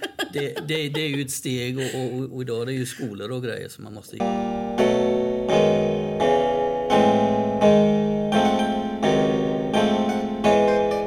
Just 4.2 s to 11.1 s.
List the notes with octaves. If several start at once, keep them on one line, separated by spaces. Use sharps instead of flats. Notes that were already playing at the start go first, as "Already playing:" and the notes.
Already playing: A#2 G3 A#3
B2 F#3 A3 F#5
F#2 D#3 G#3 B3
E2 C#3 E3
A2 E3 G#3 C4 F#5
G#2 D#3 G#3
G#2 F3 A3 C4 G5
F#5
G5
C#2 C3 D#3 F#3
G#2 F3 A3 C4 G5
F#5
G#2 E3 G#3 B3 C#5
C5
D5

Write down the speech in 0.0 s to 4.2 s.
det, det, det är ju ett steg och, och, och idag är det ju skolor och grejer som man måste